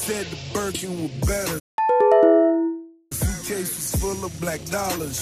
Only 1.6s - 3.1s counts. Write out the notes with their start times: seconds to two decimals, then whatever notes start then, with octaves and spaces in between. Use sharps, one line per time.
1.78 A5
1.89 B4
2.00 G#4
2.12 E5
2.23 E4